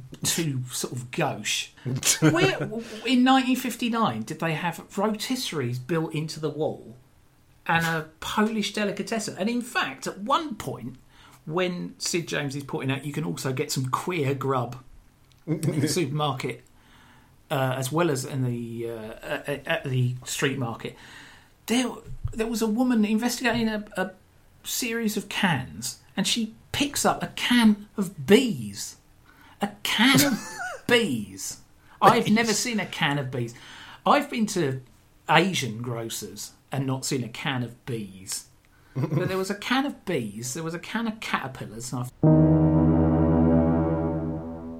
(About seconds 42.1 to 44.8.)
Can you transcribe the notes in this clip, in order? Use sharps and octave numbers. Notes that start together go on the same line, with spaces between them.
E2 D#3 D#4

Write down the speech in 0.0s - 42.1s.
too sort of gauche. Where in 1959 did they have rotisseries built into the wall and a Polish delicatessen? And in fact, at one point, when Sid James is putting out, you can also get some queer grub in the supermarket uh, as well as in the uh, at, at the street market. There, there was a woman investigating a, a series of cans, and she picks up a can of bees. A can of bees. I've never seen a can of bees. I've been to Asian grocers and not seen a can of bees. but there was a can of bees, there was a can of caterpillars, and I've